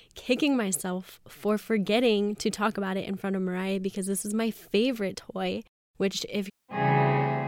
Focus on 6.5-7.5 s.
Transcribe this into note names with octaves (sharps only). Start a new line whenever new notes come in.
D2 C#3 E3 G3 C4 G#4